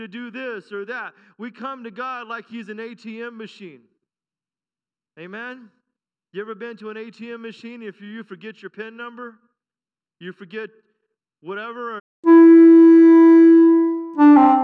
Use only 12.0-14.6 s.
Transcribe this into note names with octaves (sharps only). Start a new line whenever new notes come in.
E4
D4
C4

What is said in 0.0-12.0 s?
to do this or that. We come to God like He's an ATM machine. Amen? You ever been to an ATM machine? If you forget your PIN number, you forget whatever,